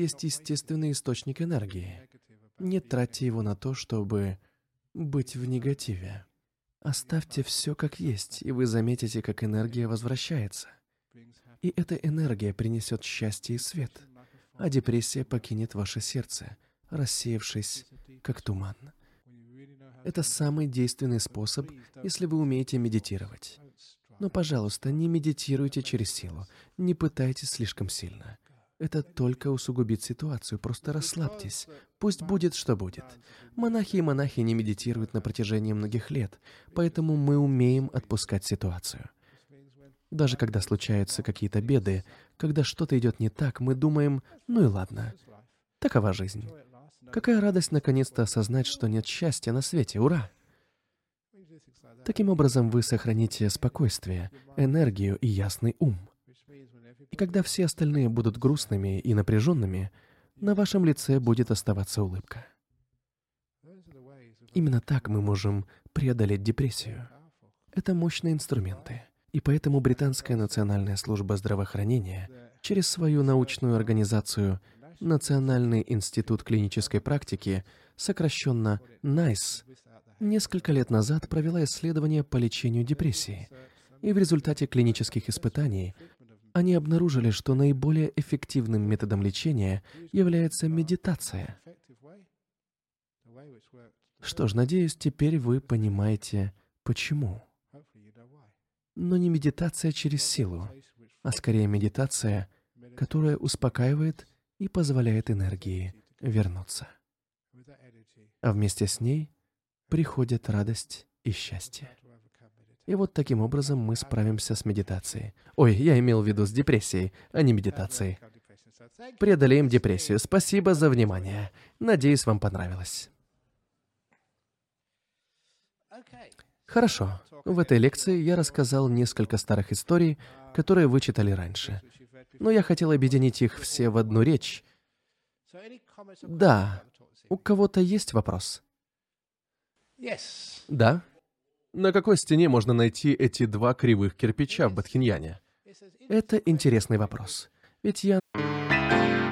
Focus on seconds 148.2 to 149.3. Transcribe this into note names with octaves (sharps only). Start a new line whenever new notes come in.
G#2 D3
C#2 E4 A6 B6 D#7 E7
G2 C3 A3 F4 G5 G6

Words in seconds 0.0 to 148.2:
есть естественный источник энергии. Не тратьте его на то, чтобы быть в негативе. Оставьте все как есть, и вы заметите, как энергия возвращается. И эта энергия принесет счастье и свет, а депрессия покинет ваше сердце, рассеявшись, как туман. Это самый действенный способ, если вы умеете медитировать. Но, пожалуйста, не медитируйте через силу, не пытайтесь слишком сильно. Это только усугубит ситуацию, просто расслабьтесь. Пусть будет, что будет. Монахи и монахи не медитируют на протяжении многих лет, поэтому мы умеем отпускать ситуацию. Даже когда случаются какие-то беды, когда что-то идет не так, мы думаем, ну и ладно, такова жизнь. Какая радость наконец-то осознать, что нет счастья на свете, ура! Таким образом, вы сохраните спокойствие, энергию и ясный ум. И когда все остальные будут грустными и напряженными, на вашем лице будет оставаться улыбка. Именно так мы можем преодолеть депрессию. Это мощные инструменты. И поэтому Британская национальная служба здравоохранения через свою научную организацию Национальный институт клинической практики, сокращенно NICE, несколько лет назад провела исследование по лечению депрессии. И в результате клинических испытаний они обнаружили, что наиболее эффективным методом лечения является медитация. Что ж, надеюсь, теперь вы понимаете, почему. Но не медитация через силу, а скорее медитация, которая успокаивает и позволяет энергии вернуться. А вместе с ней приходит радость и счастье. И вот таким образом мы справимся с медитацией. Ой, я имел в виду с депрессией, а не медитацией. Преодолеем депрессию. Спасибо за внимание. Надеюсь, вам понравилось. Хорошо. В этой лекции я рассказал несколько старых историй, которые вы читали раньше но я хотел объединить их все в одну речь. Да. У кого-то есть вопрос? Да. На какой стене можно найти эти два кривых кирпича в Бадхиньяне? Это интересный вопрос. Ведь я